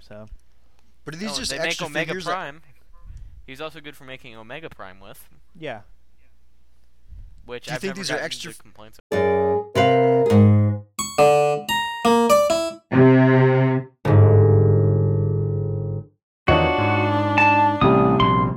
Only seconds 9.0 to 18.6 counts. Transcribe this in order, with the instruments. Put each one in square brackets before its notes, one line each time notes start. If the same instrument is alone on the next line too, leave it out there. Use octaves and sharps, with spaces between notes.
[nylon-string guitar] F#2 D5 [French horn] G#4
[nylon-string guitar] C3 B4 F5 [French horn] A#4
[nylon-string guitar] G#2 G#4
[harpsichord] C#6
D3
A#5
A#3
D5
E4
[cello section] C3
[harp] G1 G#2
[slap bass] E2 D#3 E3 [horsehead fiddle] D4 [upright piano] F4 C#5 D#5 [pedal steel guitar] F#4
[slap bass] G#2
[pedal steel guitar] A5
[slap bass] A1 [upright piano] C3 G3 [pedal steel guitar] D#6
[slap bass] A#1 B2 [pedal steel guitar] C6